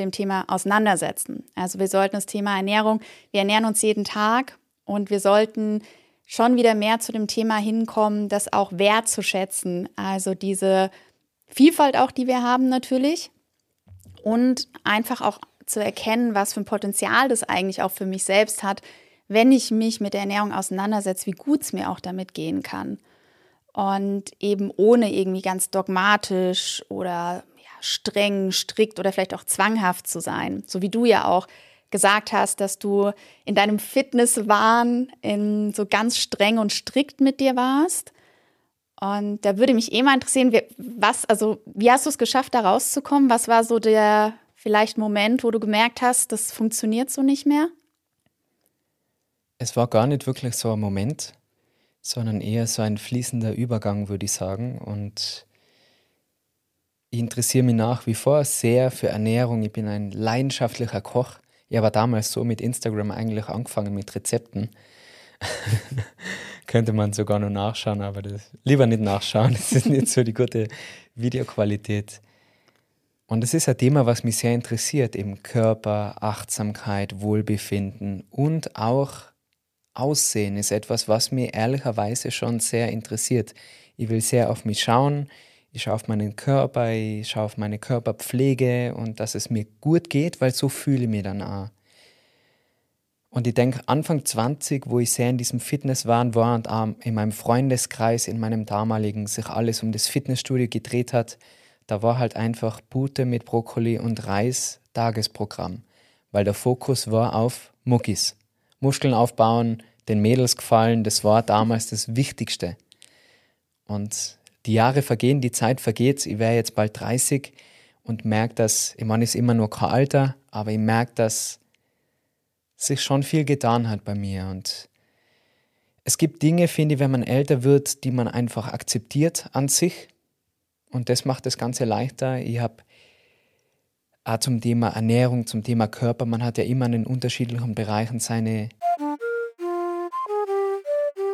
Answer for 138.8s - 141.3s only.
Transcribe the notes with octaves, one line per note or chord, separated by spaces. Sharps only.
F5
D4
A#4
F4
C6
G#4
G4
D5
G4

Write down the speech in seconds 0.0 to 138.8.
dem Thema auseinandersetzen. Also wir sollten das Thema Ernährung, wir ernähren uns jeden Tag und wir sollten schon wieder mehr zu dem Thema hinkommen, das auch wertzuschätzen. Also diese Vielfalt auch, die wir haben natürlich. Und einfach auch zu erkennen, was für ein Potenzial das eigentlich auch für mich selbst hat, wenn ich mich mit der Ernährung auseinandersetze, wie gut es mir auch damit gehen kann. Und eben ohne irgendwie ganz dogmatisch oder streng, strikt oder vielleicht auch zwanghaft zu sein. So wie du ja auch gesagt hast, dass du in deinem Fitnesswahn in so ganz streng und strikt mit dir warst. Und da würde mich eh mal interessieren, was, also wie hast du es geschafft, da rauszukommen? Was war so der vielleicht Moment, wo du gemerkt hast, das funktioniert so nicht mehr? Es war gar nicht wirklich so ein Moment, sondern eher so ein fließender Übergang, würde ich sagen. Und ich interessiere mich nach wie vor sehr für Ernährung. Ich bin ein leidenschaftlicher Koch. Ich habe damals so mit Instagram eigentlich angefangen mit Rezepten. Könnte man sogar noch nachschauen, aber das, lieber nicht nachschauen. Das ist nicht so die gute Videoqualität. Und das ist ein Thema, was mich sehr interessiert, eben Körper, Achtsamkeit, Wohlbefinden und auch Aussehen ist etwas, was mir ehrlicherweise schon sehr interessiert. Ich will sehr auf mich schauen, ich schaue auf meinen Körper, ich schaue auf meine Körperpflege und dass es mir gut geht, weil so fühle ich mich dann auch. Und ich denke, Anfang 20, wo ich sehr in diesem Fitnesswahn war und auch in meinem Freundeskreis, in meinem damaligen, sich alles um das Fitnessstudio gedreht hat, da war halt einfach Pute mit Brokkoli und Reis Tagesprogramm, weil der Fokus war auf Muckis. Muskeln aufbauen, den Mädels gefallen, das war damals das Wichtigste. Und die Jahre vergehen, die Zeit vergeht, ich wäre jetzt bald 30 und merke, dass, ich meine, ist immer nur kein Alter, aber ich merke, dass sich schon viel getan hat bei mir und es gibt Dinge, finde ich, wenn man älter wird, die man einfach akzeptiert an sich. Und das macht das Ganze leichter. Ich habe auch zum Thema Ernährung, zum Thema Körper, man hat ja immer in unterschiedlichen Bereichen seine